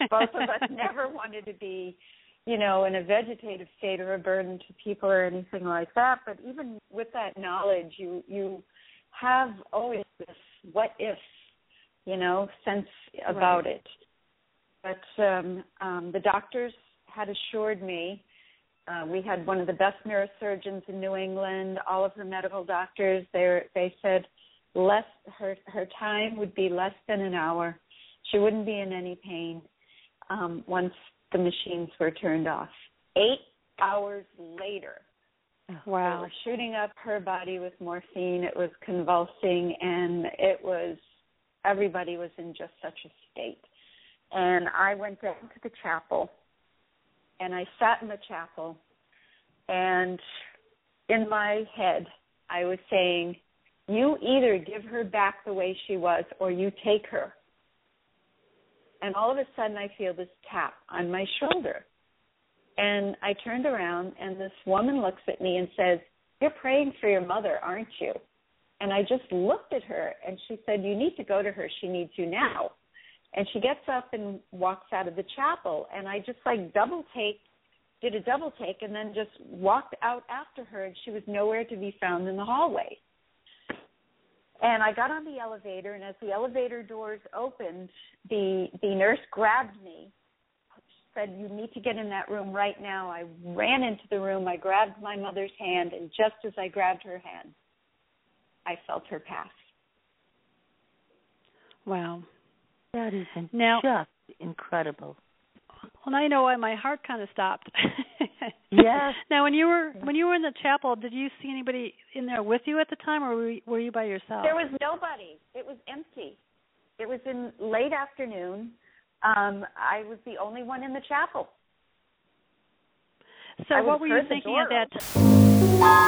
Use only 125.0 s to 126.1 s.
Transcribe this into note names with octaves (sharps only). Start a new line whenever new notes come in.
G#1
F#4
A5 C6 D#6 G#6